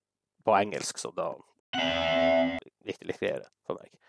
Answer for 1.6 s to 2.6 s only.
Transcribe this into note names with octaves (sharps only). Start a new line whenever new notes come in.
C4 E5 F#5